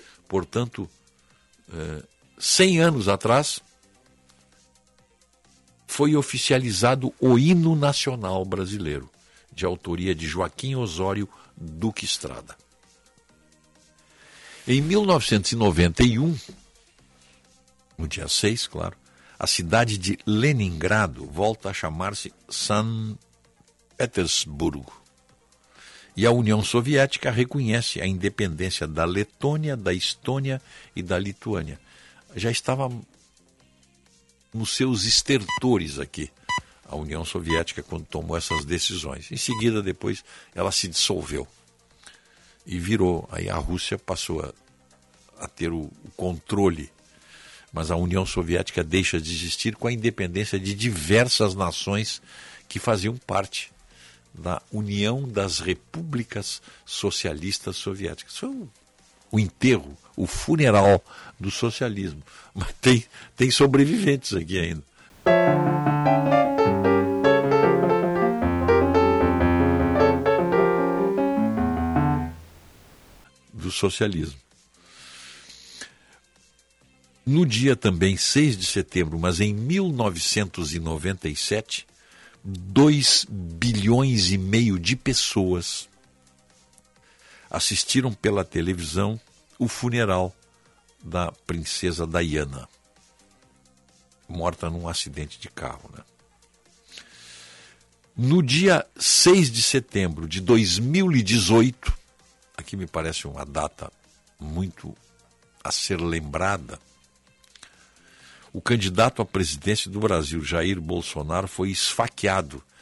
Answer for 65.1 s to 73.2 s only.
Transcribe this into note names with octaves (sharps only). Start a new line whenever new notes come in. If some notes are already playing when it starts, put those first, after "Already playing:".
F3 C#5 E5
D3
D3
D3
C#4 E5 G5
C#4
D5 F5
C#4
A4
G2
C#4 G4 A#4
G3
C#3 A4 C#5
C#3
A4
F3 G4 A#4
F3
A4
F3
G4
A#3
F2
F2
G4 A#4
C#4
A4
G3
F2
F2
C#3
F2
D5
C#3 A4 C#5
C#3
A4 C#5
F3
G4 A#4
F3
C#4
G3
C#4
A2
E2
E2
D3